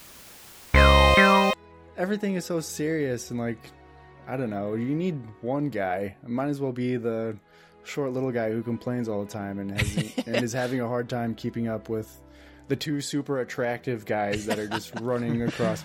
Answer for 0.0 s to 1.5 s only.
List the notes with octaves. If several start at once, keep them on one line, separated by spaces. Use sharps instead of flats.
C#2 C5 D#5
G3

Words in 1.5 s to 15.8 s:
everything is so serious and like I don't know. You need one guy. It might as well be the short little guy who complains all the time and has and is having a hard time keeping up with the two super attractive guys that are just running across mountains.